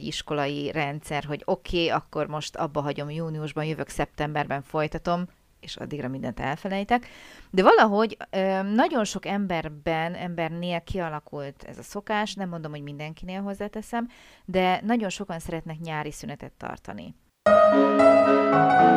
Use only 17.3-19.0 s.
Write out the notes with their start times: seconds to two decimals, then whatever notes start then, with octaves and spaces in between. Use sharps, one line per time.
17.46 G#3 D#5
17.72 C#4 G#4 C#5
17.99 G#3 E5
18.26 C#4 G#4 C#5
18.52 D#3 F#5
18.70 F#5
18.79 F#3 B3 E4 A4